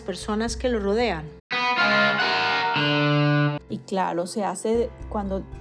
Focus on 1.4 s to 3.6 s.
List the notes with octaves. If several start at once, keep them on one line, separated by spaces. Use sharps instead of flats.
B3
G#3 F4
A#4 F#5
D3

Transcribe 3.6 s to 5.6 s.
Y claro, se hace cuando